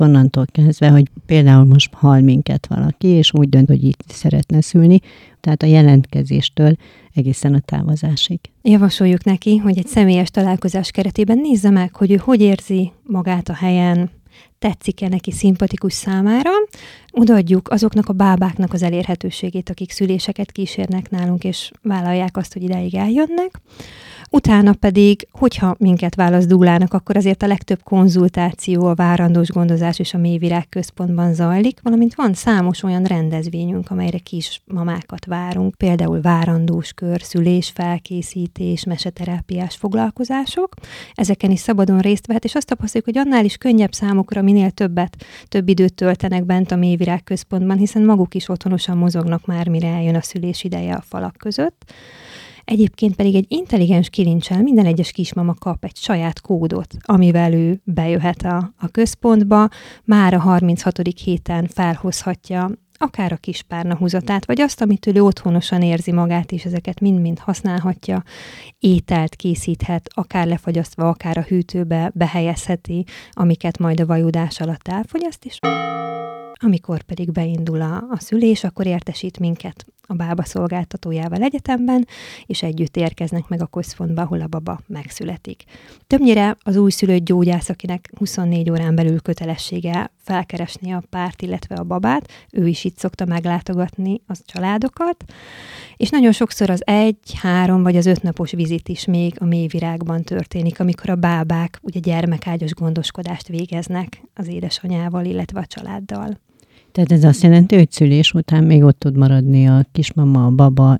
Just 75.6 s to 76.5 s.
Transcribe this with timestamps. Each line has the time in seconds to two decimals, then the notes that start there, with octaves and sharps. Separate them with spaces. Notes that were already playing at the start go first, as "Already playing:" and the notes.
75.63 E3 C#4 A#4 F5 D6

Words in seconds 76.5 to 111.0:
amikor pedig beindul a, a szülés, akkor értesít minket a bába szolgáltatójával egyetemben, és együtt érkeznek meg a központba, ahol a baba megszületik. Többnyire az újszülött gyógyász, akinek 24 órán belül kötelessége felkeresni a párt, illetve a babát, ő is itt szokta meglátogatni a családokat, és nagyon sokszor az egy, három vagy az öt napos vizit is még a mélyvirágban történik, amikor a bábák ugye gyermekágyos gondoskodást végeznek az édesanyával, illetve a családdal. Tehát ez azt jelenti, hogy szülés után még ott tud maradni a kismama, a baba,